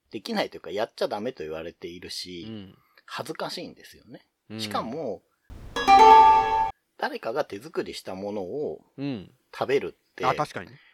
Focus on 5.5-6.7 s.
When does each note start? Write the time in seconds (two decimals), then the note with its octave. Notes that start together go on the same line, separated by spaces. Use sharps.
5.76 C#5
5.88 G4
5.99 A4
6.10 C#5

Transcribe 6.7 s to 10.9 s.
誰かが手作りしたものをうん。食べるって、あ、確かにね。